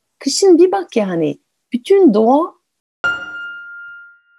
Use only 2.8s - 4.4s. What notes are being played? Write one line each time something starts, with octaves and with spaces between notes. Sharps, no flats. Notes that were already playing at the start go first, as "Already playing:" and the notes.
F6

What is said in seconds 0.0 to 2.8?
kışın bir bak yani bütün doğa